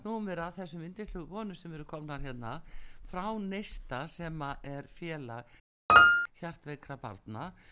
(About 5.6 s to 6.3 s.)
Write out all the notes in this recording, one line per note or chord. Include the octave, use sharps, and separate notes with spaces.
D#6
F6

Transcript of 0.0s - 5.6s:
snúa mér að þessum indislu konu sem eru komnar hérna frá Neista sem er félag